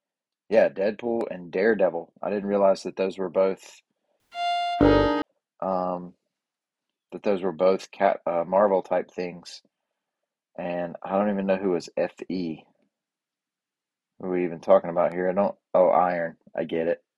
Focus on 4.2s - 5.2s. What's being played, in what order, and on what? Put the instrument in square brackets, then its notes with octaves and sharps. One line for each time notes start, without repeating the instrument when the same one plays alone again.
[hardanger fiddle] F5
[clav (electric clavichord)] G1 [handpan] D4 A#4 [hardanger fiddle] D#4 G#4